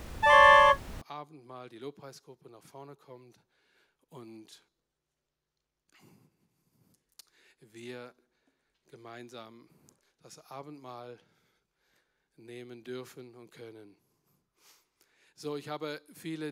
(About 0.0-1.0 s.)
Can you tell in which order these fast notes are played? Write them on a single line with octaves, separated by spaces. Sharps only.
A5 D5 C6 C#5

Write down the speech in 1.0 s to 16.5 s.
Abendmahl, die Lobpreisgruppe nach vorne kommt und wir gemeinsam das Abendmahl nehmen dürfen und können. So, ich habe viele